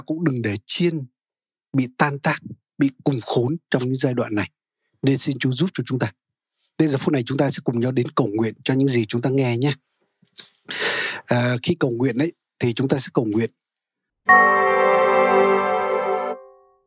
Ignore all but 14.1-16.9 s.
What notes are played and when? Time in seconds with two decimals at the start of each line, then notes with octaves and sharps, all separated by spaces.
14.29 G3 B3 G4 A4 C5 F#5 C#6 A#6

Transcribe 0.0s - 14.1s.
cũng đừng để chiên bị tan tác bị cùng khốn trong những giai đoạn này. Nên xin Chúa giúp cho chúng ta. Đến giờ phút này chúng ta sẽ cùng nhau đến cầu nguyện cho những gì chúng ta nghe nhé. À, khi cầu nguyện ấy thì chúng ta sẽ cầu nguyện